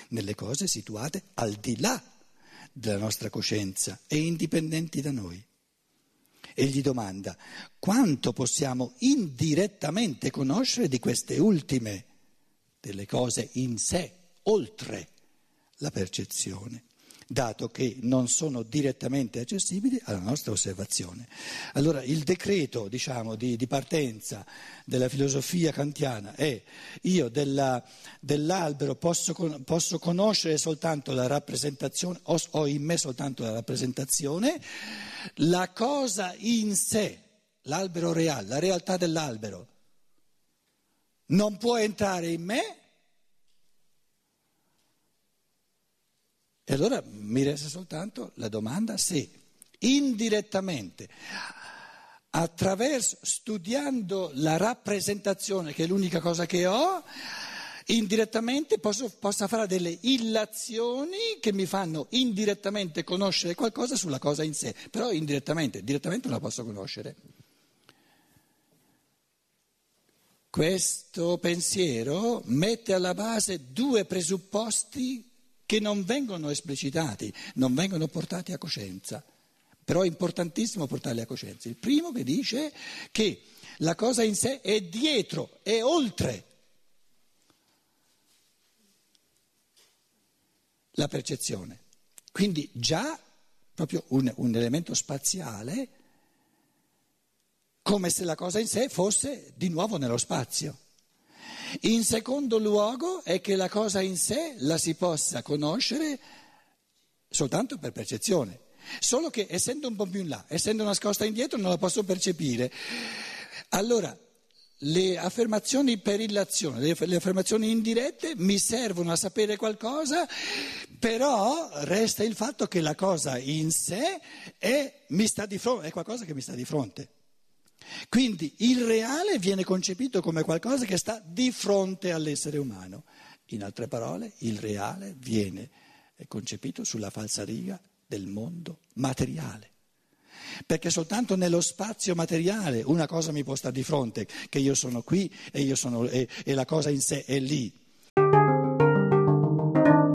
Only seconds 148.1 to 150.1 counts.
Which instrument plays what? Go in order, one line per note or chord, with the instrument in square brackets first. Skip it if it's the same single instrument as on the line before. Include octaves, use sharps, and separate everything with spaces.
[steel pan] D3 G4
D3 G#4
C4
C4
D3 A#4
G3
D3 G4
D3
D#3
D#3
C4 D#4
D#3 D4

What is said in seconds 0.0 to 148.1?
nelle cose situate al di là della nostra coscienza e indipendenti da noi e gli domanda quanto possiamo indirettamente conoscere di queste ultime, delle cose in sé, oltre la percezione dato che non sono direttamente accessibili alla nostra osservazione. Allora il decreto diciamo, di, di, partenza della filosofia kantiana è io della, dell'albero posso, posso, conoscere soltanto la rappresentazione, ho, ho in me soltanto la rappresentazione, la cosa in sé, l'albero reale, la realtà dell'albero, non può entrare in me E allora mi resta soltanto la domanda se indirettamente, attraverso, studiando la rappresentazione, che è l'unica cosa che ho, indirettamente posso, possa fare delle illazioni che mi fanno indirettamente conoscere qualcosa sulla cosa in sé, però indirettamente, direttamente non la posso conoscere. Questo pensiero mette alla base due presupposti che non vengono esplicitati, non vengono portati a coscienza. Però è importantissimo portarli a coscienza. Il primo che dice che la cosa in sé è dietro, è oltre la percezione. Quindi già proprio un, un elemento spaziale, come se la cosa in sé fosse di nuovo nello spazio. In secondo luogo è che la cosa in sé la si possa conoscere soltanto per percezione, solo che essendo un po' più in là, essendo nascosta indietro non la posso percepire. Allora, le affermazioni per illazione, le affermazioni indirette mi servono a sapere qualcosa, però resta il fatto che la cosa in sé è, fronte, è qualcosa che mi sta di fronte. Quindi il reale viene concepito come qualcosa che sta di fronte all'essere umano. In altre parole, il reale viene concepito sulla falsariga del mondo materiale. Perché soltanto nello spazio materiale una cosa mi può stare di fronte, che io sono qui e, io sono, e, e la cosa in sé è lì.